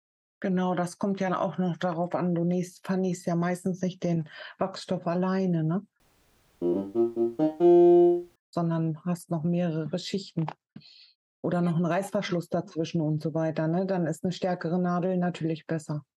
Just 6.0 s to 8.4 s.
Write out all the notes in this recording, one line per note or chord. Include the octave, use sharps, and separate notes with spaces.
F2
G2
A#2
A#2
D#3
F3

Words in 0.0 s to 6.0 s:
Genau, das kommt ja auch noch darauf an. Du nähst, vernähst ja meistens nicht den Wachsstoff alleine, ne?